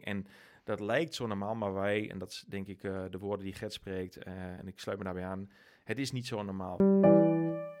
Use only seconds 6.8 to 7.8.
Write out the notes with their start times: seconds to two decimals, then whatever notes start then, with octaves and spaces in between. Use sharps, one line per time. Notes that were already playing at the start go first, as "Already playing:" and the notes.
Already playing: G3
7.03 E3 D5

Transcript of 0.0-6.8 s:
En dat lijkt zo normaal, maar wij, en dat is denk ik uh, de woorden die Gert spreekt, uh, en ik sluit me daarbij aan, het is niet zo normaal.